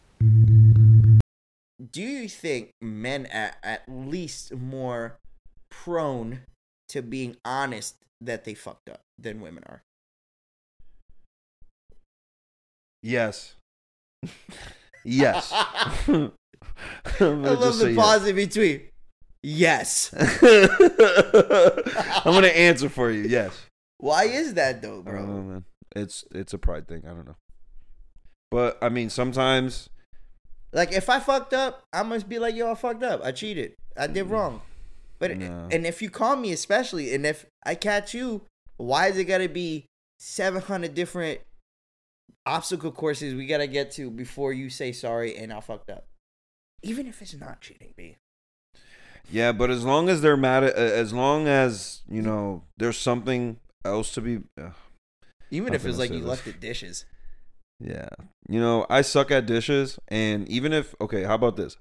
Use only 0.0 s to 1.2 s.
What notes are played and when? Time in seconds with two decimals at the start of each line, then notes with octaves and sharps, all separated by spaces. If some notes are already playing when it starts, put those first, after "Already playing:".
0.21 A2
0.48 A2
0.76 A2
1.04 A2